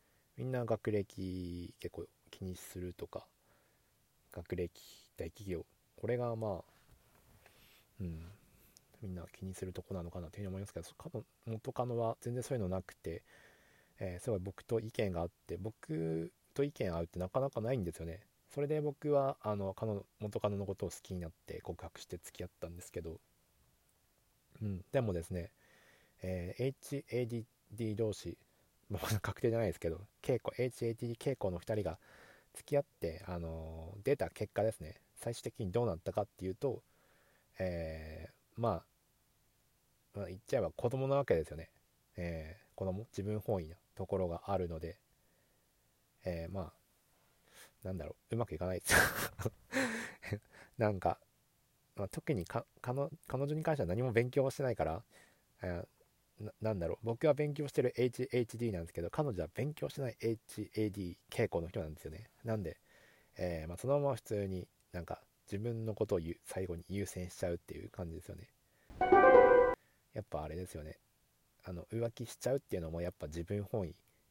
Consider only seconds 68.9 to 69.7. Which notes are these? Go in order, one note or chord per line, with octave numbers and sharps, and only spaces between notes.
F#5
G4
C5
B4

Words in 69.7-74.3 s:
やっぱあれですよね。あの浮気しちゃうっていうのもやっぱ自分本位